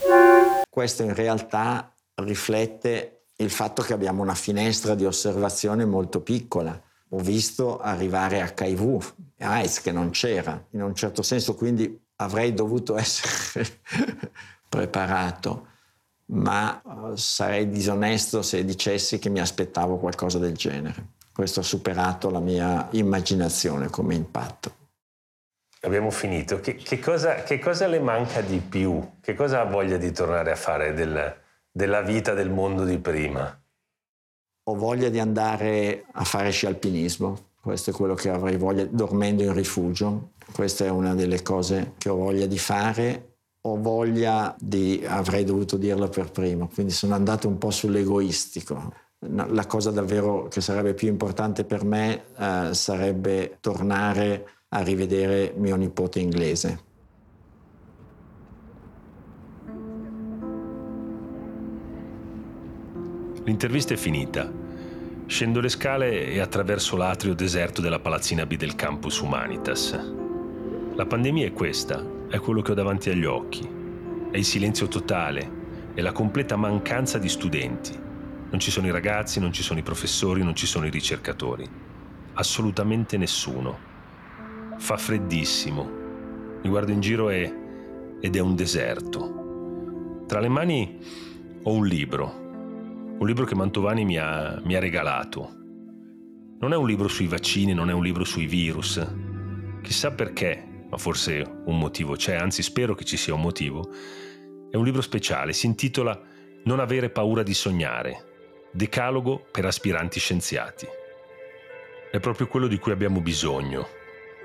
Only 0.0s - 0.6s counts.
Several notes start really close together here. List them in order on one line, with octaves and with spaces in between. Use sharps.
C#5 F#4 F4 G5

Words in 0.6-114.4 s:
Questo in realtà riflette il fatto che abbiamo una finestra di osservazione molto piccola. Ho visto arrivare HIV, AIDS che non c'era, in un certo senso quindi avrei dovuto essere preparato ma eh, sarei disonesto se dicessi che mi aspettavo qualcosa del genere. Questo ha superato la mia immaginazione come impatto. Abbiamo finito. Che, che, cosa, che cosa, le manca di più? Che cosa ha voglia di tornare a fare del, della vita del mondo di prima? Ho voglia di andare a fare sci alpinismo. Questo è quello che avrei voglia, dormendo in rifugio. Questa è una delle cose che ho voglia di fare ho voglia di, avrei dovuto dirlo per primo, quindi sono andato un po' sull'egoistico. La cosa davvero che sarebbe più importante per me eh, sarebbe tornare a rivedere mio nipote inglese. L'intervista è finita. Scendo le scale e attraverso l'atrio deserto della palazzina B del campus Humanitas. La pandemia è questa, è quello che ho davanti agli occhi. È il silenzio totale, è la completa mancanza di studenti. Non ci sono i ragazzi, non ci sono i professori, non ci sono i ricercatori. Assolutamente nessuno. Fa freddissimo. Mi guardo in giro e, ed è un deserto. Tra le mani ho un libro, un libro che Mantovani mi ha, mi ha regalato. Non è un libro sui vaccini, non è un libro sui virus. Chissà perché ma forse un motivo c'è, anzi spero che ci sia un motivo, è un libro speciale, si intitola Non avere paura di sognare, decalogo per aspiranti scienziati. È proprio quello di cui abbiamo bisogno,